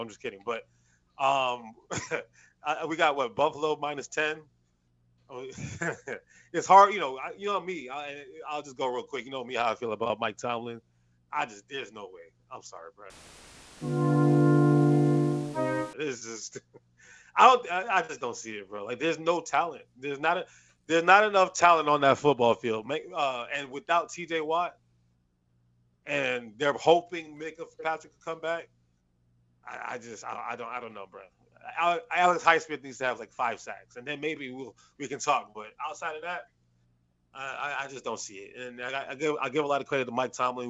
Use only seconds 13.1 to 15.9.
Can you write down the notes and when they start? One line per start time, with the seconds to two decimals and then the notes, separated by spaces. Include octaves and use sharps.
13.83 D3 B3 F4
15.55 C3 C4 D#4